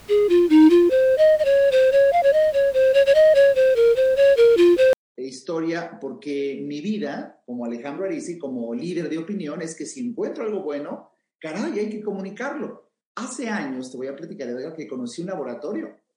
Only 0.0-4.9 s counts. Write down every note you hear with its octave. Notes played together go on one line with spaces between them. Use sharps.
G#4
F4
D#4
F4
C5
D#5
D#5
C#5
C5
C#5
F5
C#5
D#5
C#5
C5
C#5
C#5
D#5
C#5
C5
A#4
C5
C#5
A#4
F4
C5